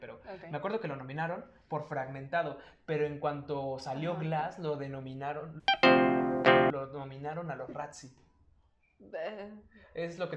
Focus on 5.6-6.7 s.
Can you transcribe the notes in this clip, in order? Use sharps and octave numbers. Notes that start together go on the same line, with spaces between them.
G5
D2 C3 F3 C4 C5
D2 C3 F3 C4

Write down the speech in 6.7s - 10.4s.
lo nominaron a los Razzie. Es lo que